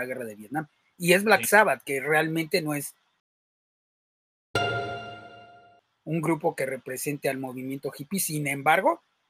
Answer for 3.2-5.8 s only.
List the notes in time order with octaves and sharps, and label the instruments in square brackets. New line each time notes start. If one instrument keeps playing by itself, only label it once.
[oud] F5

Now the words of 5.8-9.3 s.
un grupo que represente al movimiento hippie, sin embargo,